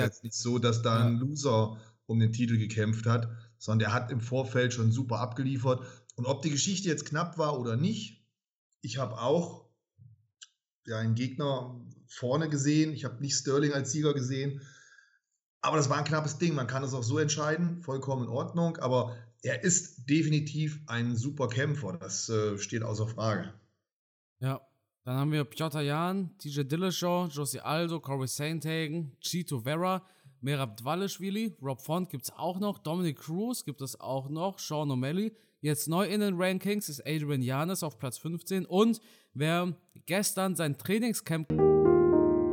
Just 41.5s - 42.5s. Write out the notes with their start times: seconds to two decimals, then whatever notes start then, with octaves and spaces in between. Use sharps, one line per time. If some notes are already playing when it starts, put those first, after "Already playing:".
Already playing: D#2 D#3
41.58 G4
41.85 F4
42.12 D#4